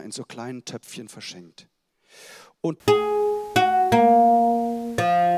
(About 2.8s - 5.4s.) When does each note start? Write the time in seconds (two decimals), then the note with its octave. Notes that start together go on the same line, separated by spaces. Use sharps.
2.88 G#4
3.56 F#4
3.92 A#3
4.98 F3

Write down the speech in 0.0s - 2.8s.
in so kleinen Töpfchen verschenkt. Und